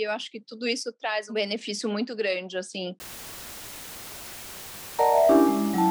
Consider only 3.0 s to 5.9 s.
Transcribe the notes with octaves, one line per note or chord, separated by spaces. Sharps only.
A#4 D5 D#5 F#5 A5 A#5
E5
C#4 D4 E4 G4 G#5
G#3
F#3 E4 G5 A5